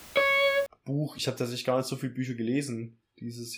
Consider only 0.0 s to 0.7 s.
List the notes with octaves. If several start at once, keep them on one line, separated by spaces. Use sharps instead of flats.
C#5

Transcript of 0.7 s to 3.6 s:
Buch, ich habe tatsächlich gar nicht so viele Bücher gelesen dieses